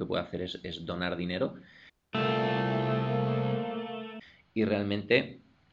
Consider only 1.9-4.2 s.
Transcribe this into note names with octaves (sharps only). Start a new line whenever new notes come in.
C2 A#2 A3
A#3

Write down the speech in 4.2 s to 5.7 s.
y realmente